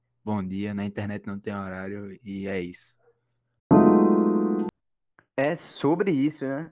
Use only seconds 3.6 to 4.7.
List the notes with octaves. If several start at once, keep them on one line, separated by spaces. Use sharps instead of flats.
F#3 G#3 A3 B3 D#4 F4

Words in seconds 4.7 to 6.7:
É sobre isso, né?